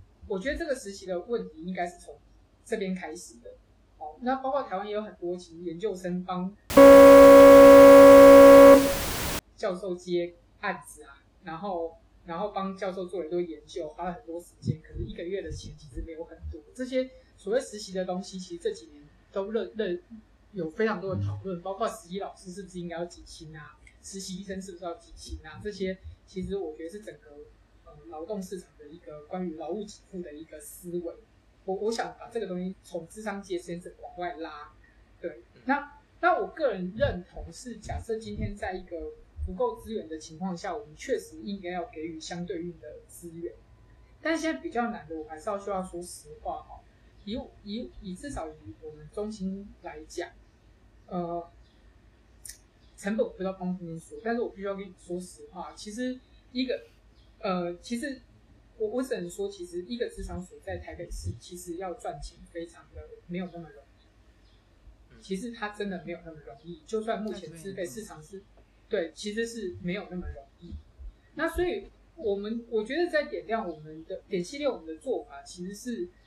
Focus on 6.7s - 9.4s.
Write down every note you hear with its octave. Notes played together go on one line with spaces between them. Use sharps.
C#4 B4 C#5